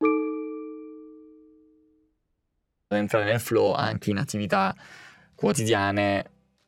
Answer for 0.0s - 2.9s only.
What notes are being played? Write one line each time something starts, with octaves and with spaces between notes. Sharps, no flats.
D#4 A4 D6 D7